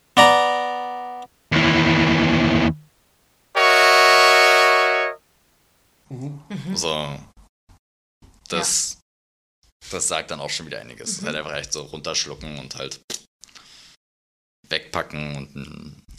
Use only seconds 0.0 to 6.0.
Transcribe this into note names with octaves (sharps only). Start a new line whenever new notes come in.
B3 D5 A#5
D#2 E3
F#4 A#4 C#5 D#5 E5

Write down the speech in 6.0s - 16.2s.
Mhm. So. Das, das sagt dann auch schon wieder einiges. Es ist halt einfach echt so runterschlucken und halt wegpacken und